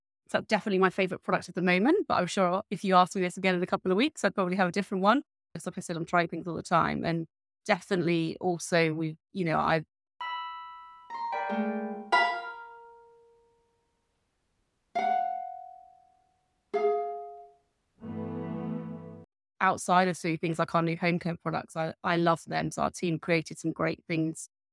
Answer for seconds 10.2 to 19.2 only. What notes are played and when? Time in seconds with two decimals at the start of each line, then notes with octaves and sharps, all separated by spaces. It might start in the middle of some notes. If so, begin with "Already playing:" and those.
10.21 B5 E6
11.10 A#5 C6
11.32 A#4 D5 G5 B5
11.49 G#3 A3 F4
12.12 A#4 F5 B5
14.95 F5 F#5
16.74 G#4 F5
17.99 G2 E3 A3 B3